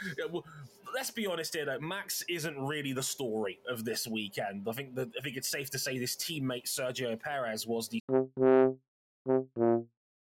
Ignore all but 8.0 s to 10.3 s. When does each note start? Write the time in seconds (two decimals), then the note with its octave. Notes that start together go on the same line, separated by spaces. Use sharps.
8.10 C3
8.40 C3
9.28 C3
9.58 A#2